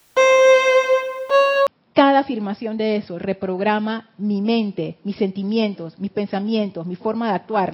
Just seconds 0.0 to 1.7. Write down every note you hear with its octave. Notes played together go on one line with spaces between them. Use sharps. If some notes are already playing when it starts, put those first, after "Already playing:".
C5
C#5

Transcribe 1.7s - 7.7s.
Cada afirmación de eso reprograma mi mente, mis sentimientos, mis pensamientos, mi forma de actuar,